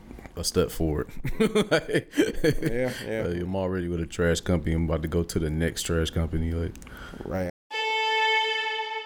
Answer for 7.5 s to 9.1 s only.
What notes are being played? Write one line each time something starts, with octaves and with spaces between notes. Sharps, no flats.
A4